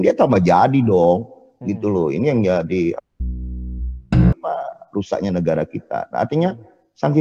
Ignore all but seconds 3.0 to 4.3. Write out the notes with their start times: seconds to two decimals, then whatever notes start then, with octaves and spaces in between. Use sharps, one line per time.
3.20 B1
4.12 B1 F3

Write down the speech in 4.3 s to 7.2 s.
apa rusaknya negara kita. Nah, artinya sanksi